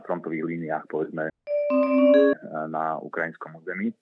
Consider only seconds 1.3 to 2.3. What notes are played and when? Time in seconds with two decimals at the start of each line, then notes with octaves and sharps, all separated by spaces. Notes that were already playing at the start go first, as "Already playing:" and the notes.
1.47 D5
1.70 C4
1.83 D5
1.98 C#4
2.14 G#4